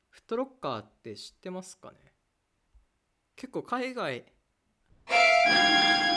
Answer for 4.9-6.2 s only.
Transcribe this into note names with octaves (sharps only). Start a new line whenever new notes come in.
E5 F5 D7
F5 G5 G#6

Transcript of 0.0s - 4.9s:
フットロッカーって知ってますかね？結構海外